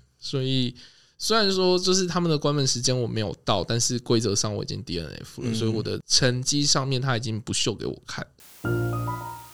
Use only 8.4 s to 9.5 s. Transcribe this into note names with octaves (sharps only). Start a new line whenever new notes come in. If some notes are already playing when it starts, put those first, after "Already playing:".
A#1 A#2 F3 F6
D#6
B5
A#5